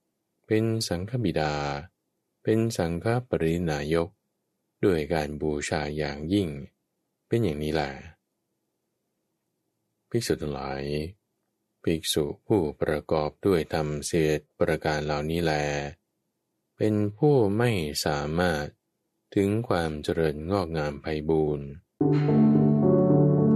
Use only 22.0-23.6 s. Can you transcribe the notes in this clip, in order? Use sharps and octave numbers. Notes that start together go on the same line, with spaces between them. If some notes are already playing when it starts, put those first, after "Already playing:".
D3
A3
D3
F#3
D3
A3